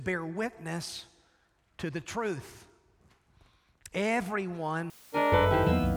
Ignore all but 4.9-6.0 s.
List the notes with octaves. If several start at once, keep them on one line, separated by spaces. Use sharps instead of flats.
G#3 D4 A#4 C5 G#5
G1 F#2 A4 B4 E5
D#3 E4 G4 C5
E2 E3 F#3 A#3 B3 E6
C2 F#2 F#3